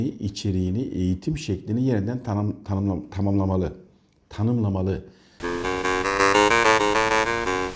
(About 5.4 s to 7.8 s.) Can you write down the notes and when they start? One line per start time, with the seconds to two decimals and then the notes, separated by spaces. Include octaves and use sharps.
5.43 F2
5.64 F#2
5.84 F#2
6.04 G2
6.19 G2
6.34 G#2
6.50 A#2
6.64 A2
6.79 G#2
6.95 A2
7.10 A2
7.25 A#2
7.46 F#2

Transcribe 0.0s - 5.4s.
içeriğini, eğitim şeklini yeniden tanım, tanımlam, tamamlamalı, tanımlamalı.